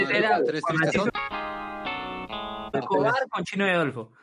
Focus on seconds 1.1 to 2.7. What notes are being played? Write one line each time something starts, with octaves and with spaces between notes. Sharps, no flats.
G#4 A#4 C#5
G#3 B3 D#4 F4 G4 G#4
B1 F#2 F#3 D4 A4
A2 G#3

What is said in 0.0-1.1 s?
era Francisco.